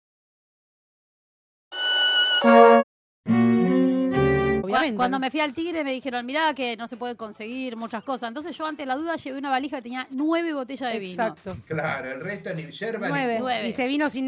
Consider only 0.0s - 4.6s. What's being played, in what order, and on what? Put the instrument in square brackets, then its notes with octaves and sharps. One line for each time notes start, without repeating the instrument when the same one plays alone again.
[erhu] F#6
[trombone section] A#3 [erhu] C#5
[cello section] A#2 A#3 F#4
F#3 C4
D2 C#3 A3 G4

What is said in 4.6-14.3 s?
obviamente. Cuando ¿no? me fui al Tigre me dijeron, mirá que no se puede conseguir muchas cosas. Entonces yo ante la duda llevé una valija que tenía nueve botellas de vino. Exacto. Claro, el resto ni yerba ni Nueve. Nueve. Y se vino sin